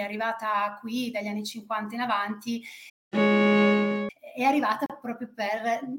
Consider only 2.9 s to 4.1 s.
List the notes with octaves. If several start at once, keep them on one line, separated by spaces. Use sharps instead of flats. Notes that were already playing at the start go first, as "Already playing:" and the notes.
G#3 C#5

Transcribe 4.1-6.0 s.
è arrivata proprio per,